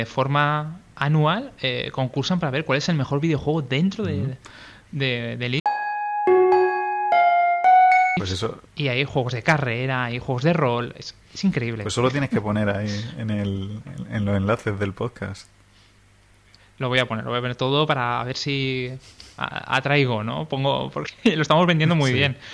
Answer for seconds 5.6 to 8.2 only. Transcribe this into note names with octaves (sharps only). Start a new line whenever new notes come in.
G#5
F#4
G#5
F5
F#5
C#7